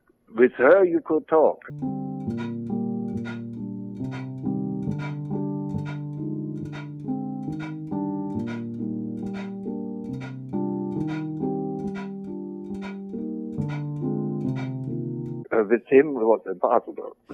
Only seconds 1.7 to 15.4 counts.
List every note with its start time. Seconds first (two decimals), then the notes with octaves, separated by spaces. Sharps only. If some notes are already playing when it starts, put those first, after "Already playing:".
Already playing: D3
1.82 G3 C4
2.27 A#2
2.69 G3 A#3
3.13 A#2
3.56 G3 D4
4.00 C3
4.43 D#3 G3 C4
4.87 D3
5.30 G3 D4 G4
5.74 D3
6.17 F3 G#3 D#4
6.61 D3
7.04 G#3 C4
7.48 D#3
7.91 G3 D4
8.35 A#2
8.79 G3 A#3 D#4
9.22 G3
9.65 A#3 D4 G4
10.09 C3
10.53 G3 D4 F4
10.96 D#3
11.40 G3 C4 G4
11.84 G3
12.27 D4 F4
12.70 G3
13.13 A#3 D#4
13.58 D3
14.01 G#3 C4 F4
14.44 C3
14.87 D#3 A#3 F4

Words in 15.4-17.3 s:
Uh, with him, it was impossible.